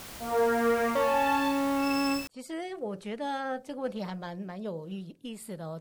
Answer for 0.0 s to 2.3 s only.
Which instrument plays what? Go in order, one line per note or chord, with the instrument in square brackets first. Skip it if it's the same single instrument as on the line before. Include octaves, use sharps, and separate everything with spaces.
[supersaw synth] A#3
[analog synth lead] C#4 [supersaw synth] A5
[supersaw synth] E7